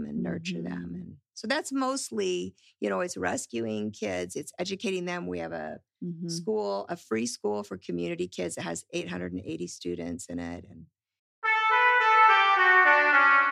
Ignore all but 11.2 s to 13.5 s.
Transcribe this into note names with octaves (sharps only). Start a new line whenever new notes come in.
A4
B4
A4
G4
F#4
D4
C#4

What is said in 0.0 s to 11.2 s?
and nurture Mhm. them. And so that's mostly, you know, it's rescuing kids, it's educating them. We have a Mhm. school, a free school for community kids that has 880 students in it. And